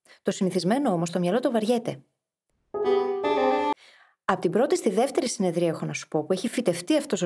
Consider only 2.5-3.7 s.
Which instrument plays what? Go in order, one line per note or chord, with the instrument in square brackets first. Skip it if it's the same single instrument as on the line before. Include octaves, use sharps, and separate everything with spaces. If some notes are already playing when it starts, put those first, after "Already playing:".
[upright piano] G#4
[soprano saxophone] B3 [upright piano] G4
[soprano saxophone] D4 [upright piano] G#4
[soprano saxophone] C4
D4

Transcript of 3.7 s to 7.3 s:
Από την πρώτη στη δεύτερη συνεδρία, έχω να σου πω, που έχει φυτευτεί αυτός ο